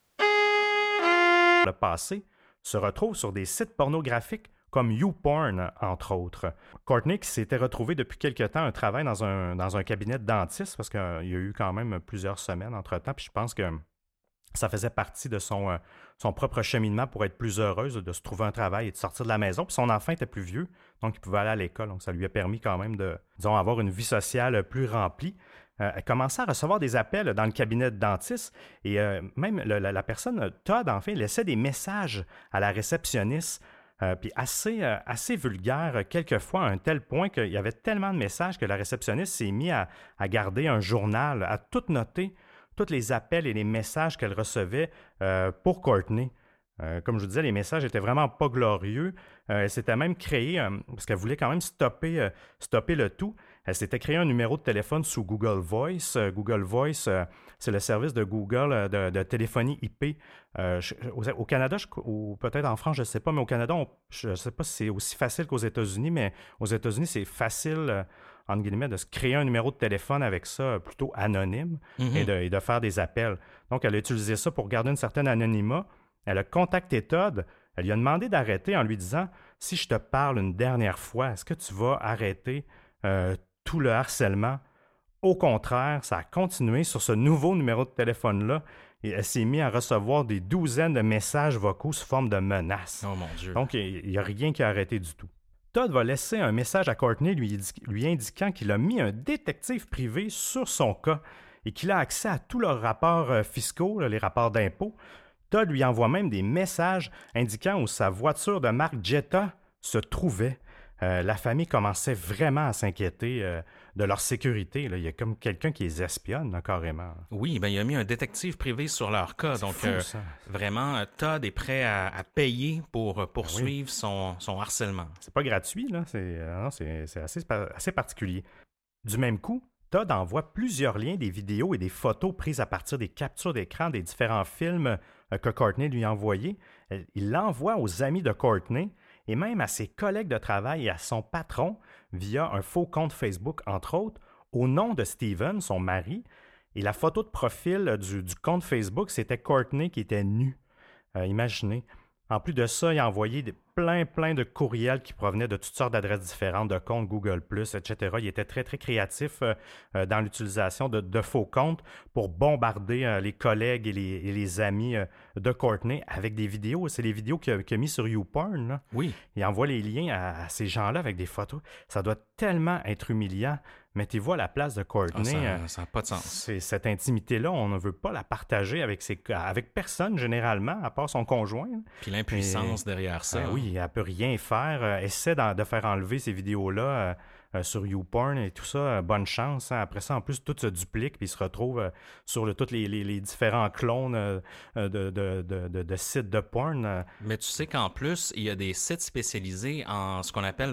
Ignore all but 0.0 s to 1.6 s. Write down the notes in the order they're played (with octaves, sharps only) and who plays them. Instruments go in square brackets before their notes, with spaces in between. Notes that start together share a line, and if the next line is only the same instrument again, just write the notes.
[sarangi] G#4
F4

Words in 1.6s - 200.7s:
le passé se retrouvent sur des sites pornographiques comme YouPorn, entre autres. Courtney, s'était retrouvé depuis quelque temps un travail dans un, cabinet de dentiste, parce qu'il y a eu quand même plusieurs semaines entre-temps, puis je pense que ça faisait partie de son, euh, son propre cheminement pour être plus heureuse de se trouver un travail et de sortir de la maison. Puis son enfant était plus vieux, donc il pouvait aller à l'école. Donc ça lui a permis quand même de, disons, avoir une vie sociale plus remplie. Euh, elle commençait à recevoir des appels dans le cabinet de dentiste et euh, même la personne, Todd, enfin, laissait des messages à la réceptionniste euh, puis assez, euh, assez vulgaire, euh, quelquefois, à un tel point qu'il y avait tellement de messages que la réceptionniste s'est mis à, à garder un journal, à tout noter, tous les appels et les messages qu'elle recevait euh, pour Courtney. Euh, comme je vous disais, les messages étaient vraiment pas glorieux. Euh, elle s'était même créé, euh, parce qu'elle voulait quand même stopper, euh, stopper le tout, elle s'était créé un numéro de téléphone sous Google Voice. Euh, Google Voice, euh, c'est le service de Google de, de téléphonie IP. Euh, je- au, au Canada, je- ou peut-être en France, je sais pas, mais au Canada, on- je sais pas si c'est aussi facile qu'aux États-Unis, mais aux États-Unis, c'est facile, euh, entre guillemets, de se créer un numéro de téléphone avec ça plutôt anonyme et, de, et de faire des appels. Donc, elle a utilisé ça pour garder une certaine anonymat. Elle a contacté Todd. Elle lui a demandé d'arrêter en lui disant Si je te parle une dernière fois, est-ce que tu vas arrêter euh, tout le harcèlement Au contraire, ça a continué sur ce nouveau numéro de téléphone-là et elle s'est mise à recevoir des douzaines de messages vocaux sous forme de menaces. Oh mon Dieu. Donc, il n'y a rien qui a arrêté du tout. Todd va laisser un message à Courtney lui, lui indiquant qu'il a mis un détective privé sur son cas et qu'il a accès à tous leurs rapports euh, fiscaux, les rapports d'impôts. Todd lui envoie même des messages indiquant où sa voiture de marque Jetta se trouvait. Euh, la famille commençait vraiment à s'inquiéter euh, de leur sécurité. là. Il y a comme quelqu'un qui les espionne, là, carrément. Oui, ben il a mis un détective privé sur leur cas. Donc fou, euh, vraiment, Todd est prêt à, à payer pour euh, poursuivre son, son harcèlement. C'est pas gratuit, là. C'est assez particulier. Du même coup, Todd envoie plusieurs liens, des vidéos et des photos prises à partir des captures d'écran des différents films euh, que Courtney lui a envoyés. Euh, Il l'envoie aux amis de Courtney et même à ses collègues de travail et à son patron via un faux compte Facebook, entre autres, au nom de Steven, son mari. Et la photo de profil euh, du, compte Facebook, c'était Courtney qui était nu. Euh, imaginez. En plus de ça, il a envoyé plein, plein de courriels qui provenaient de toutes sortes d'adresses différentes, de comptes Google+, etc. Il était très, très créatif euh, euh, dans l'utilisation de, de, faux comptes pour bombarder euh, les collègues et les, et les amis de Courtney avec des vidéos. C'est les vidéos qu'il a, mis sur YouPorn. Là. Oui. Il envoie les liens à, à ces gens-là avec des photos. Ça doit tellement être humiliant. Mettez-vous à la place de Courtney. Ah, ça n'a pas de sens. Cette intimité-là, on ne veut pas la partager avec ses, avec personne généralement, à part son conjoint. Puis l'impuissance derrière ça. Ben oui, elle peut rien faire. essaie de, faire enlever ces vidéos-là euh, sur YouPorn et tout ça, euh, bonne chance. Hein. Après ça, en plus, tout se duplique puis se retrouve euh, sur le, tous les, les, différents clones de, de, de, de, sites de porn. Mais tu sais qu'en plus, il y a des sites spécialisés en ce qu'on appelle